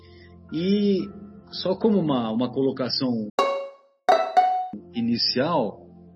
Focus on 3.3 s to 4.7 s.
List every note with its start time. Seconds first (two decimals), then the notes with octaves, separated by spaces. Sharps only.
3.39 C#5
4.09 F#5
4.12 E5
4.37 F#5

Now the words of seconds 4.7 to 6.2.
inicial,